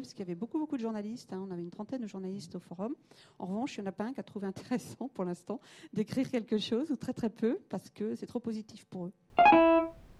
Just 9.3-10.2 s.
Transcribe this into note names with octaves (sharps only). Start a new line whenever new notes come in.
F5
G#5
E4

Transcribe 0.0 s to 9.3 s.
Parce qu'il y avait beaucoup, beaucoup de journalistes. Hein. On avait une trentaine de journalistes au forum. En revanche, il n'y en a pas un qui a trouvé intéressant pour l'instant d'écrire quelque chose, ou très, très peu, parce que c'est trop positif pour eux.